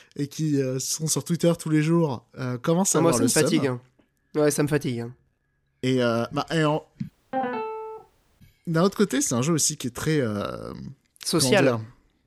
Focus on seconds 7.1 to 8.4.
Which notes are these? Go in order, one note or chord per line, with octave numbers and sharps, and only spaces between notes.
C4
B3
A4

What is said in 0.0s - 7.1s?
et qui euh, sont sur Twitter tous les jours euh, commencent à Ah, moi, avoir ça le me fatigue. hein. Ouais, ça me fatigue. hein. Et, euh, bah, et en-